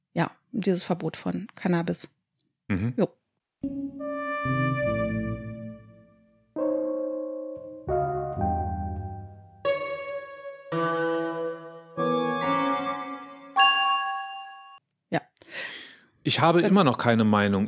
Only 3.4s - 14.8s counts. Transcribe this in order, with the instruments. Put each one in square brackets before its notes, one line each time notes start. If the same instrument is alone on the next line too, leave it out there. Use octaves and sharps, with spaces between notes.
[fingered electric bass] C#4
[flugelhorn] D5
[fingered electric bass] C3 D#3
A#1 A2
[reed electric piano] D#4 C5 C#5
C#2 F#4 D#5 F5
E2 G2 G5
[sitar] C#5
E3
[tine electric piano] E3 B3 A#4 [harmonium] C#5 G#5 [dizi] D6
[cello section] C#4 C5 [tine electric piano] F#5 A#5 B6
[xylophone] G5 C#6 G#6 F7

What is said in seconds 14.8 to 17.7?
Ja. Ich habe immer noch keine Meinung.